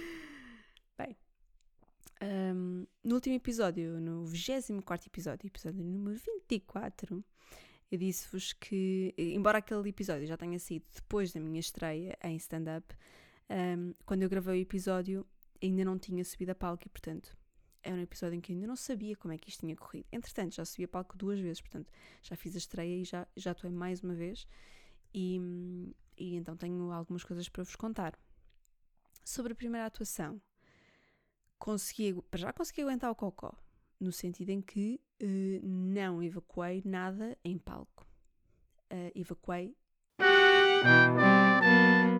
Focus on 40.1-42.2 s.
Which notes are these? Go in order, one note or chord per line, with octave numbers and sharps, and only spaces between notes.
F#4 G4 F#5
B2 E3 G5
G3 C4 D5
F#3 A#3 B3 A5